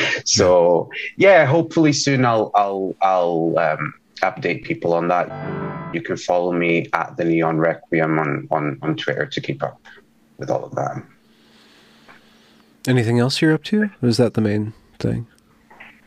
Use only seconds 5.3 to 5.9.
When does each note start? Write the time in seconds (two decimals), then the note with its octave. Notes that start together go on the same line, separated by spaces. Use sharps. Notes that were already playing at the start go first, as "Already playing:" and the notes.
Already playing: G1 E5 G5
5.42 F2 D3 G3
5.62 A1